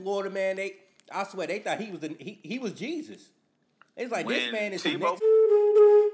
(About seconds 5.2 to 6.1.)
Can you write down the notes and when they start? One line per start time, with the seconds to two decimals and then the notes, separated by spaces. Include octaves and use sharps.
5.22 A4
5.48 G#4
5.75 A4
5.78 G#4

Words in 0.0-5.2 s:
Florida, man. They I swear they thought he was the, he he was Jesus. It's like when this man is Tebow next-